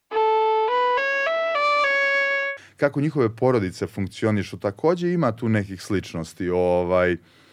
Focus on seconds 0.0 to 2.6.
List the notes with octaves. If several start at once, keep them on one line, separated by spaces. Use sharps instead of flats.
A4
B4
C#5
E5
D5
C#5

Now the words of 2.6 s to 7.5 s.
kako njihove porodice funkcionišu takođe ima tu nekih sličnosti, ovaj,